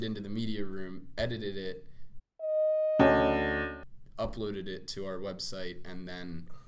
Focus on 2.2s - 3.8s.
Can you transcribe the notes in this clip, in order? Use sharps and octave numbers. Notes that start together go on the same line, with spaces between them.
D#5
D2 C#4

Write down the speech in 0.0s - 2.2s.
into the media room, edited it,